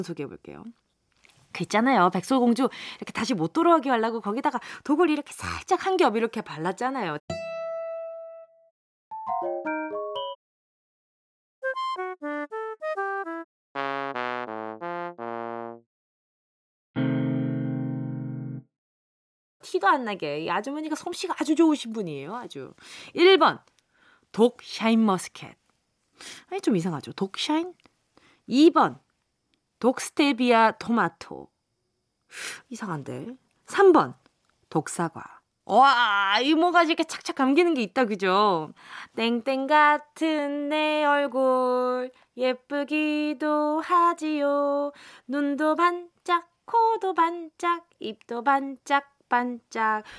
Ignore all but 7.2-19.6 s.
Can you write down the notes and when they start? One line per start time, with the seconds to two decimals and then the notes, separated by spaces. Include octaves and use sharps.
7.30 E5
9.11 A5
9.27 F5 F#5 A#5 C6
9.42 F4 C#5 D#5 G5
9.65 D#4 D#5 A#5 F6 G6 D7
9.91 G#4 D#5 C#6
10.15 C#5 B5 F#7 G7
11.63 C5
11.75 C6
11.97 F#4
12.21 D4
12.51 A4
12.81 D#5
12.96 G4
13.25 E4
13.75 C#3
14.15 B2
14.47 A2
14.81 F3
15.19 A#2
16.96 C3 D#3 A3 C4